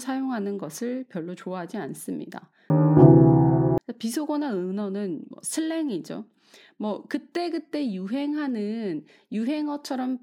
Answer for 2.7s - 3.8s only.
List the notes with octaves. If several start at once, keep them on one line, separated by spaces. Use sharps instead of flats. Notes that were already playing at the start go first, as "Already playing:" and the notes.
Already playing: D#2 D3
D2 C3 E3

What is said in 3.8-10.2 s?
비속어나 은어는 뭐 슬랭이죠. 뭐 그때그때 유행하는 유행어처럼